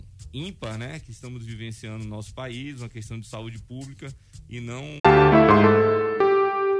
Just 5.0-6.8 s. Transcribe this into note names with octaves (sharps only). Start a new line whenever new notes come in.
D2 G4 F5 A5
A3 E4 E5
G#2 C6
A4
G4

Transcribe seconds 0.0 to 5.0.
ímpar, né, que estamos vivenciando no nosso país, uma questão de saúde pública e não